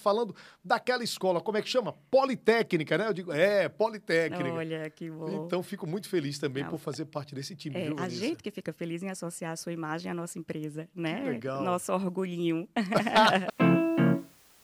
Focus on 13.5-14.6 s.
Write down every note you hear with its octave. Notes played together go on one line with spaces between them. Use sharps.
C#3 F3 A3 C4 E4
C#3 F3 A#3 C#4